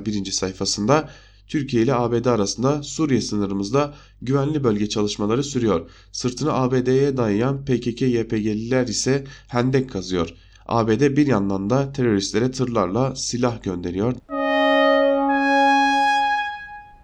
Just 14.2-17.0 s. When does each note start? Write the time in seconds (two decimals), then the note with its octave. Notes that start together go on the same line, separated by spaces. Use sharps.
14.31 C#4 D#5
15.31 G#5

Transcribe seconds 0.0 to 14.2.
birinci sayfasında. Türkiye ile ABD arasında Suriye sınırımızda güvenli bölge çalışmaları sürüyor. Sırtını ABD'ye dayayan PKK-YPG'liler ise hendek kazıyor. ABD bir yandan da teröristlere tırlarla silah gönderiyor